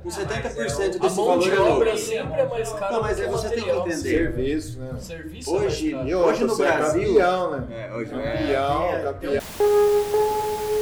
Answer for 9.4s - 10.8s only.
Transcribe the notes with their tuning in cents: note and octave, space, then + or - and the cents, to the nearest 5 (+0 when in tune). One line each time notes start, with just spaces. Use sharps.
G#4 -5
G#4 +40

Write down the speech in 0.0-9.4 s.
um 70% mas é o- A desse mão valor de é obra sempre é mais cara Não, mas que você tem que entender. Serviço, né? O serviço é Hoje, mais E caro. outra, Hoje no você é Brasil- campeão, né? É, hoje Campeão, É, campeão. tem